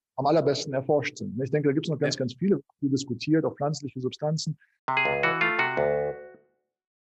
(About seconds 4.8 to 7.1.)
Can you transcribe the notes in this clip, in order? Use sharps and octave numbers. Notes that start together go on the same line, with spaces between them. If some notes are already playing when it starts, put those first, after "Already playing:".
C3
G#4
C#2
E3 F#4
A3 F4
C3 F#4
D2